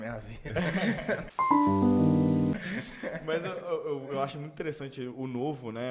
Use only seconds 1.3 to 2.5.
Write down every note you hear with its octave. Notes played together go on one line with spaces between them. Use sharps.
C6
D4 B5
G2
B3
D#3